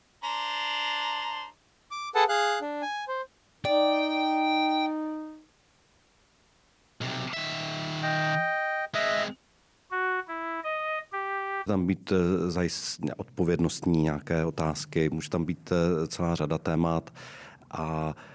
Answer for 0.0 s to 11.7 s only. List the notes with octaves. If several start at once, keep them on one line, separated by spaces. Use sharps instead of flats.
D4 C5 A#5
D6
G#4 A4 B4 F#5 A5
G#4 F5 F#6
D4
G#5
C5
D#4 D5 G5
B1 C3
D#3 E5
D#5 G5
G#3 C4 D#5 E5
F#4
E4
D#5
G4